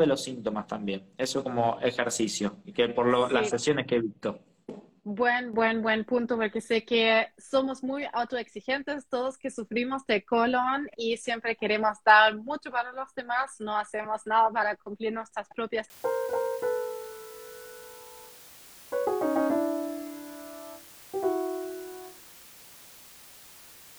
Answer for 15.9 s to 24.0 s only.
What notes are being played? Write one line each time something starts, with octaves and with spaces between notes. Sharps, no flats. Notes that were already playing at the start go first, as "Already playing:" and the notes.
A#4 C5
B4
A#4 C5
A4 B4
B4 C#5
F#4 G#4
C#4 D#4
C#4 D#4
D4 E4
G4
E4 F#4